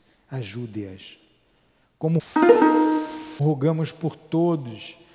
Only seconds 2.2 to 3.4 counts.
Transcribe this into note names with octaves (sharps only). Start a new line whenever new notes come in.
D#4
F4
A#4
A4
D#4